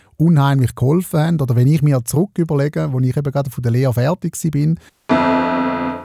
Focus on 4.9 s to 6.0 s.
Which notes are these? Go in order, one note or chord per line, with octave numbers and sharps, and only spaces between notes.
G1 F2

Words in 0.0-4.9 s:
unheimlich geholfen haben. Oder wenn ich mir zurück überlege, als ich eben gerade von der Lehre fertig war,